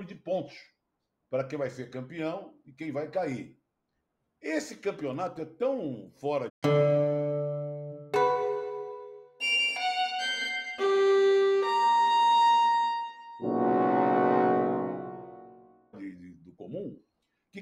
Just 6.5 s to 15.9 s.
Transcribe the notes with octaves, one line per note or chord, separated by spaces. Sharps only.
D3
F#4 G#4 B4
D7 F7
F#5
G6 C7
G4
A#5
B1 A#2 C#3 F#4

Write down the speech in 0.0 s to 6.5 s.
de pontos para quem vai ser campeão e quem vai cair. Esse campeonato é tão fora